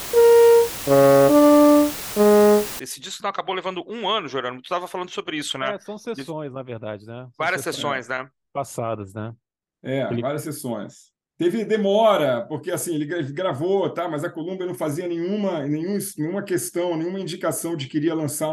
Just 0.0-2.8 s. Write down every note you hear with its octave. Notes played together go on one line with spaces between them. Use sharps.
A#4
C#3
D4
G#3